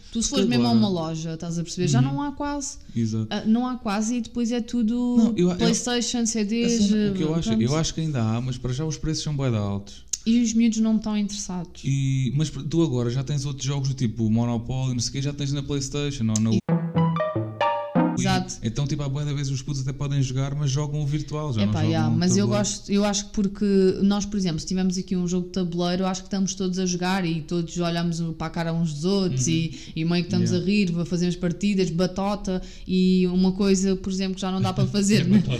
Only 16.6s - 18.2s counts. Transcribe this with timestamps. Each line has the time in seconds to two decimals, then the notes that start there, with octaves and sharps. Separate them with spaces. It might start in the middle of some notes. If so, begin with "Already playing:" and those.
16.69 E3 F3
16.95 G2 E3 B5
17.16 D#5 D6
17.36 A2
17.61 D5 G#5 A#5 D6
17.95 F3 B3 C#4 D#4